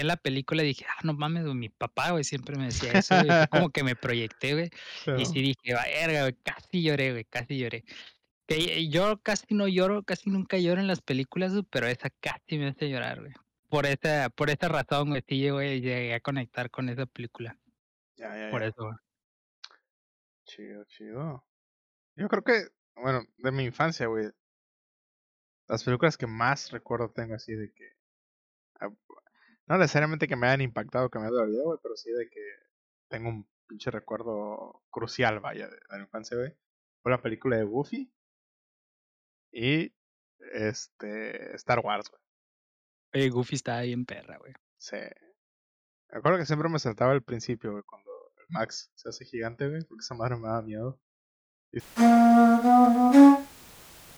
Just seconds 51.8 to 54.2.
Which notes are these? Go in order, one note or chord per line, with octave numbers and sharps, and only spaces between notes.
A#3
B3
A#3
B3
C#4